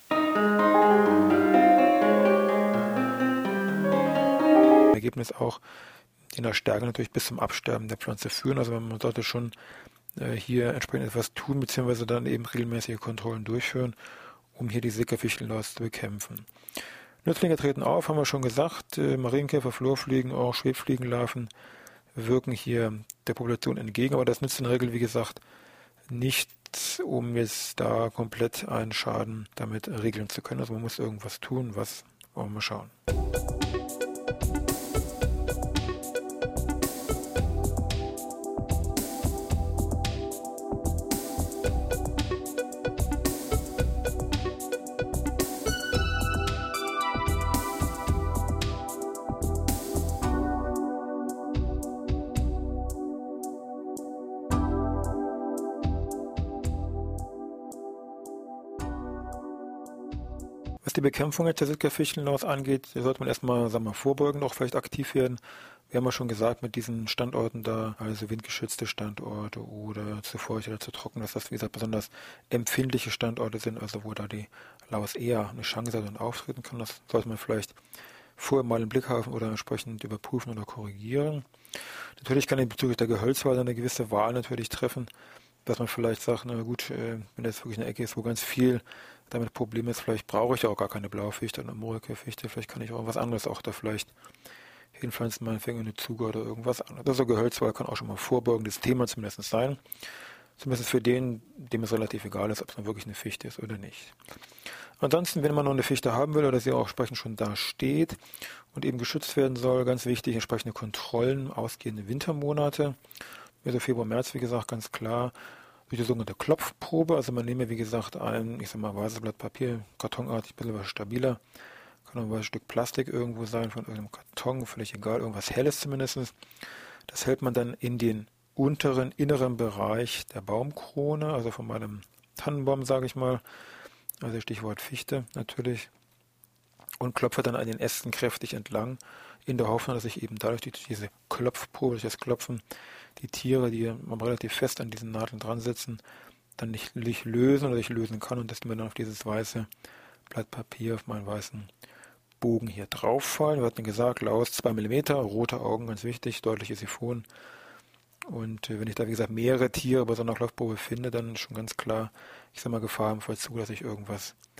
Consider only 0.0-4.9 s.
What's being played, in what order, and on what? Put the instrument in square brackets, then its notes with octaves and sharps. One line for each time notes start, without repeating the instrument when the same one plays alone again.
[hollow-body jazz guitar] D#4 [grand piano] D#5 D#6
[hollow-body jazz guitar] G#3
[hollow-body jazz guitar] D#4 [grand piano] C5 C6
[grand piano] G#4 G#5
[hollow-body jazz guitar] G#3
[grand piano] G4 G5
[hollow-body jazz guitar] G2 [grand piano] D#4 D#5
[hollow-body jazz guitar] G3 [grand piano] F4 F5
[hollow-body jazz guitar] C4 [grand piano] F4 F5
[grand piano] C5
[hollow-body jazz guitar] C4 [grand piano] C#5
[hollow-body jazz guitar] G#3 [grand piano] C#5
[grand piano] C5
C#5
[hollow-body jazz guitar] G4
G#3
A#2
C4
C4
G3
D#2
[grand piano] C#5
[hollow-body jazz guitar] C#4 [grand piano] C5
[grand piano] D#5
[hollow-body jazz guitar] C#4 [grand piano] C#5
[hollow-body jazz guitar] C#4 [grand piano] D#4 D#5
[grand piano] G4 G5
[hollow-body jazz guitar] C#4
[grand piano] G#4 G#5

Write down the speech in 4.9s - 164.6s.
Ergebnis auch in der Stärke natürlich bis zum Absterben der Pflanze führen. Also man sollte schon hier entsprechend etwas tun, beziehungsweise dann eben regelmäßige Kontrollen durchführen, um hier die Sickerfichtenlaus zu bekämpfen. Nützlinge treten auf, haben wir schon gesagt. Äh, Marienkäfer, Flurfliegen, auch Schwebfliegenlarven wirken hier der Population entgegen, aber das nützt in der Regel, wie gesagt, nicht, um jetzt da komplett einen Schaden damit regeln zu können. Also man muss irgendwas tun, was wollen wir schauen. Was die Bekämpfung der Sitka-Fichtenlaus angeht, sollte man erstmal, sagen wir vorbeugend auch vielleicht aktiv werden. Wir haben ja schon gesagt, mit diesen Standorten da, also windgeschützte Standorte oder zu feucht oder zu trocken, dass das, wie gesagt, besonders empfindliche Standorte sind, also wo da die Laus eher eine Chance hat und auftreten kann. Das sollte man vielleicht vorher mal im Blick haben oder entsprechend überprüfen oder korrigieren. Natürlich kann in bezüglich der Gehölzwahl eine gewisse Wahl natürlich treffen, dass man vielleicht sagt, na gut, äh, wenn das wirklich eine Ecke ist, wo ganz viel damit Probleme ist, vielleicht brauche ich ja auch gar keine Blaufichte oder Murike-Fichte, vielleicht kann ich auch was anderes auch da vielleicht hinpflanzen, meinetwegen eine Zuge oder irgendwas anderes. Also Gehölzwahl kann auch schon mal vorbeugendes Thema zumindest sein. Zumindest für den, dem es relativ egal ist, ob es dann wirklich eine Fichte ist oder nicht. Ansonsten, wenn man noch eine Fichte haben will oder sie auch entsprechend schon da steht und eben geschützt werden soll, ganz wichtig, entsprechende Kontrollen, ausgehende Wintermonate. Also Februar, März, wie gesagt, ganz klar durch die sogenannte Klopfprobe. Also man nehme, wie gesagt, ein, ich sag mal, weißes Blatt Papier, kartonartig, ein bisschen was stabiler, kann auch ein Stück Plastik irgendwo sein, von irgendeinem Karton, völlig egal, irgendwas Helles zumindest. Das hält man dann in den unteren, inneren Bereich der Baumkrone, also von meinem Tannenbaum, sage ich mal. Also Stichwort Fichte natürlich. Und klopfe dann an den Ästen kräftig entlang, in der Hoffnung, dass ich eben dadurch durch diese Klopfprobe, durch das Klopfen, die Tiere, die relativ fest an diesen Nadeln dran sitzen, dann nicht, nicht lösen oder ich lösen kann und dass mir dann auf dieses weiße Blatt Papier, auf meinen weißen Bogen hier drauf fallen. Wir hatten gesagt, Laus 2 mm, rote Augen, ganz wichtig, deutliche Siphon. Und äh, wenn ich da, wie gesagt, mehrere Tiere bei so einer Laufprobe finde, dann schon ganz klar, ich sag mal, Gefahr im Vollzug, dass ich irgendwas